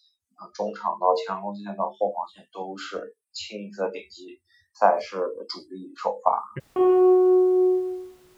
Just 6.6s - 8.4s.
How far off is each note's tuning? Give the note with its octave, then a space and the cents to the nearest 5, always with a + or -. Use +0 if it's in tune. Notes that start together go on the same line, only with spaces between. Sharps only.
F#4 -10